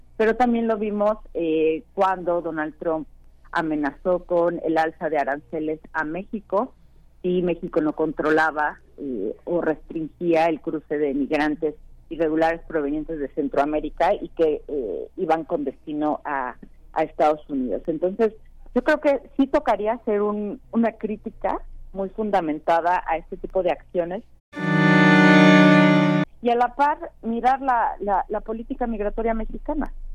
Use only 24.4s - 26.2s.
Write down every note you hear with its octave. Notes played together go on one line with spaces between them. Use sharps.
D#3 F#3 D4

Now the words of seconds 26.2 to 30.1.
y a la par mirar la, la, la política migratoria mexicana,